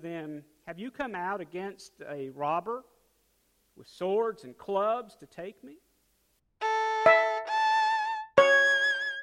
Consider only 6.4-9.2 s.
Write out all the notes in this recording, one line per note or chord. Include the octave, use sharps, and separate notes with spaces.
A4
E5
A5
C#5 G#6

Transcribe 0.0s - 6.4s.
them, Have you come out against a robber with swords and clubs to take me?